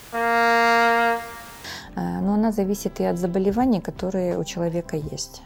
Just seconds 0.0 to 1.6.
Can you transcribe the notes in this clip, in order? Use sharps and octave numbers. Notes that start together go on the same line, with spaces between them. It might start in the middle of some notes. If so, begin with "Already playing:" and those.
A#3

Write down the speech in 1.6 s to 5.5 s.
а, но она зависит и от заболеваний, которые у человека есть.